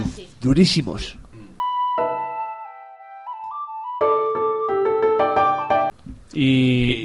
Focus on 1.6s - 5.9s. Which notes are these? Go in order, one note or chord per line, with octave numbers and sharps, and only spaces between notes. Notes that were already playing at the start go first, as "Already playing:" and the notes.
Already playing: B5
B4 E5 A5
A5
G5
G5
B5
A5
D6
A5
B5
A4 D5 D6
A4
G4 E6
A4
A4
D5 G5
D5 G5 D6
A5
D5 E5 G5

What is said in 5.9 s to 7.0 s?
Y.